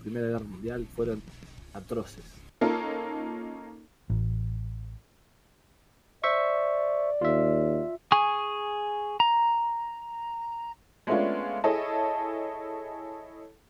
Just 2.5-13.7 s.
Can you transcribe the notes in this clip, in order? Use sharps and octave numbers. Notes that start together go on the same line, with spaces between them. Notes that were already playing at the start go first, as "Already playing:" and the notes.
A#3 C#4 D#4 F4 A4 A#4
A1
C5 D5 E5 C#6
D#2 F4 E5
G#4 G#5 C#6 D#6
A#5
G#3 A3 B3 C#4 D4 F4
E4 G#4 A4 C#5 D#5 A5